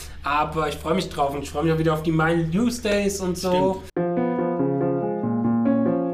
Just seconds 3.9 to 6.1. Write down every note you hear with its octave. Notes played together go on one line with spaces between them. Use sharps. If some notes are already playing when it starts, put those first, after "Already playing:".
F3
B3
F3
C#3
F3
G#3
A#2
A#2
C#4
F3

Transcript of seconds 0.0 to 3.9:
Aber ich freue mich drauf und ich freue mich auch wieder auf die Mile News Days und so.